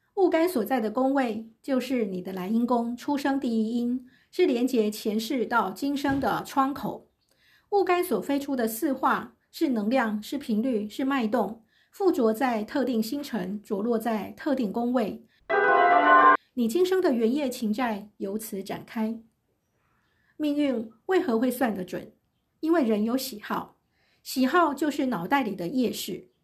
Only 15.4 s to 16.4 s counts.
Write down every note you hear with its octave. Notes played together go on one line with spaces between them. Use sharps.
B3 G4 G#4 E5
F4 B4
E5 F5 B5
D4 D5 E5 F5
C5 D5 F#5 C6
A#4 C5 D6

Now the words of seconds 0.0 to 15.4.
戊干所在的宫位就是你的来因宫，出生第一因，是连接前世到今生的窗口。戊干所飞出的四化是能量，是频率，是脉动，附着在特定星辰，着落在特定宫位。